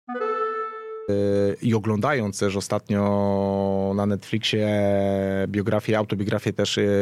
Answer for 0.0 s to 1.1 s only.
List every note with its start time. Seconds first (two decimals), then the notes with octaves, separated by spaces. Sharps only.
0.09 B3
0.14 B4
0.20 A4